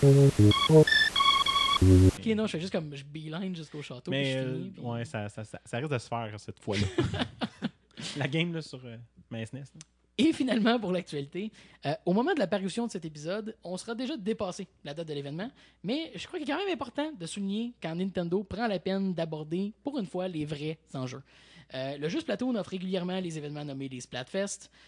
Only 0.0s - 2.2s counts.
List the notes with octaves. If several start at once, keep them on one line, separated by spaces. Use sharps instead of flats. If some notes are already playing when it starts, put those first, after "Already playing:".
C#3
G#2
C#6
D#3
A6
C#6
C#6
F#2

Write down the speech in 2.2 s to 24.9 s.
ok, non, je fais juste comme, je beeline jusqu'au château, Mais puis je euh, finis. puis- ouais, ça, ça, ça, ça risque de se faire cette fois-là. la game là, sur euh, ma SNES. là. Et finalement, pour l'actualité, euh, au moment de la parution de cet épisode, on sera déjà dépassé la date de l'événement, mais je crois qu'il est quand même important de souligner quand Nintendo prend la peine d'aborder, pour une fois, les vrais enjeux. Euh, le jeu Splatoon offre régulièrement les événements nommés les Splatfest,